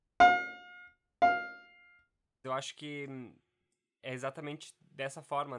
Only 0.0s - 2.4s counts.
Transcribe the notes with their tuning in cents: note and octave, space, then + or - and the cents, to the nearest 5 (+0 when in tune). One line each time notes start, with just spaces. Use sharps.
F5 +40
F5 +10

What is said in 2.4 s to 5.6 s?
eu acho que é exatamente dessa forma,